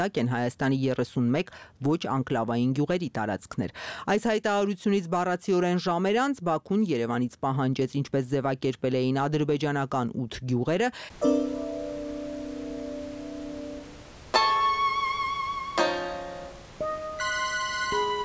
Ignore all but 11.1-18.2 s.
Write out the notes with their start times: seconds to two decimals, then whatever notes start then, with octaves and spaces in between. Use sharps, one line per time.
11.21 C4 D4 A#4 B4 D5 E5
14.34 G#4 A4 A5 C#6
15.78 F3 C#4 D#4
16.81 D#5
17.19 C6 F#6 B6
17.92 G#4 B5